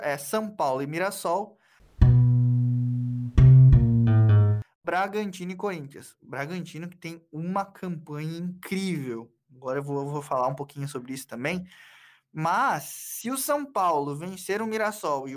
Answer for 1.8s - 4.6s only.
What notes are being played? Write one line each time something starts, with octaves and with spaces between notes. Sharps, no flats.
B2
C3
A#2
A2
G#2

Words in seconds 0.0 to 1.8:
é, São Paulo e Mirassol,